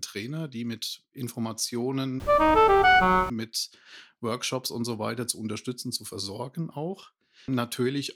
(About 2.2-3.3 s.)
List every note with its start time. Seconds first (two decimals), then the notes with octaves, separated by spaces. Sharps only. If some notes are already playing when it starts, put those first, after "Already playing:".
2.28 D5
2.39 D#4
2.55 A4
2.69 G4
2.84 F#5
3.01 F#3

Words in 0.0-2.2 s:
Trainer, die mit Informationen,